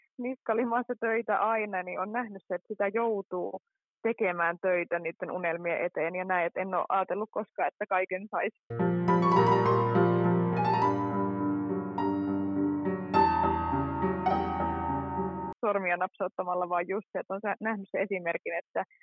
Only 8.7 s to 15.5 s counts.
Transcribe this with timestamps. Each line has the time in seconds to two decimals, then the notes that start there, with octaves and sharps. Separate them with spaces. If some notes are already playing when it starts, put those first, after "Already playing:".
Already playing: A#2
8.79 F3
9.08 F3 B5
9.22 C#6
9.32 B5
9.36 A#2 A#5
9.47 B5
9.51 A#5
9.65 A#2 C6
9.95 F3
10.24 F3
10.52 A#2 G#5
10.65 A5
10.73 A#5
10.81 G2 B5
11.11 G2
11.39 D3
11.69 F#3
11.98 G2 A#5
12.27 G2
12.56 D3
12.85 F#3
13.14 E2 A5
13.43 E2
13.72 C#3
14.02 F#3
14.26 F#5
14.30 E2 G5
14.60 E2
14.89 C#3
15.17 F#3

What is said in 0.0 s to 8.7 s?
niskalimassa töitä aina, niin on nähnyt se, että sitä joutuu tekemään töitä niiden unelmien eteen ja näin, että en ole ajatellut koskaan, että kaiken saisi